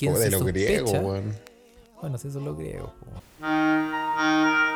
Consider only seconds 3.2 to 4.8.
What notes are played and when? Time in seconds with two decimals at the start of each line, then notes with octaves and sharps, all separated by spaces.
3.41 D#3
3.93 A#5
4.14 D#3
4.45 A#4